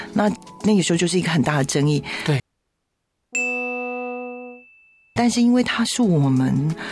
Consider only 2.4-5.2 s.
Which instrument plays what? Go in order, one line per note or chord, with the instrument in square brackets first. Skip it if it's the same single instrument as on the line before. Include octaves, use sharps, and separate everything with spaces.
[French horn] B3 [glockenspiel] E7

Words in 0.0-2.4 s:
那。那个时候就是一个很大的争议，对。